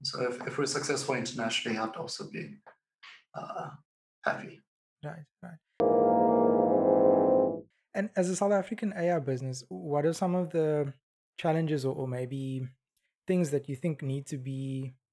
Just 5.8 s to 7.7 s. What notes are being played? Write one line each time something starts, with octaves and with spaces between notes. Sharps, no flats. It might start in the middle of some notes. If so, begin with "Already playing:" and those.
Already playing: A#1 G#2 E3 A#3
C4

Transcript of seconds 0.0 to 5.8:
So if, if we're successful internationally, I'd also be uh, happy. Right, right.